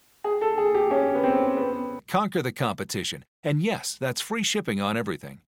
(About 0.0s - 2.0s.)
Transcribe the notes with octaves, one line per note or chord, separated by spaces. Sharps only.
G#4
A4
G#4
G4
C#4
B3
C4
B3